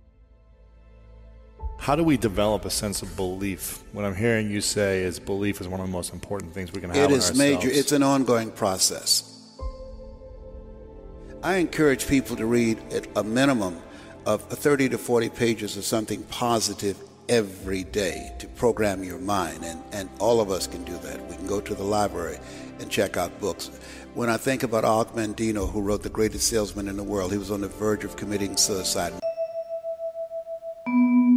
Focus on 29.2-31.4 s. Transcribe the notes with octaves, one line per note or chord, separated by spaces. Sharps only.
E5
B3